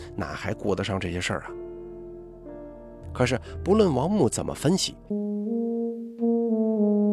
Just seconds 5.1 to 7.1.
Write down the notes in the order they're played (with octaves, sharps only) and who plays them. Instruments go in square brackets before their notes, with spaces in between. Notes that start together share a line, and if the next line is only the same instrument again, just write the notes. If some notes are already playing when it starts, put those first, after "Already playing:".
Already playing: [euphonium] G#3
A#3
A#3
A3
G#3